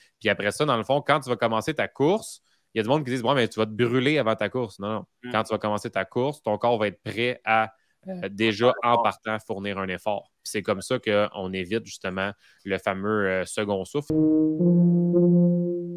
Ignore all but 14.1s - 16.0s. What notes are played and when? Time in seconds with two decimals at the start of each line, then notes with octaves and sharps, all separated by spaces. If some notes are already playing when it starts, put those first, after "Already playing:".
Already playing: D#3
14.60 F3
15.15 F3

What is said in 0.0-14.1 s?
Puis après ça, dans le fond, quand tu vas commencer ta course, il y a du monde qui disent Bon, mais tu vas te brûler avant ta course. Non, non. Mm. Quand tu vas commencer ta course, ton corps va être prêt à euh, déjà en partant fournir un effort. C'est comme ça qu'on évite justement le fameux euh, second souffle.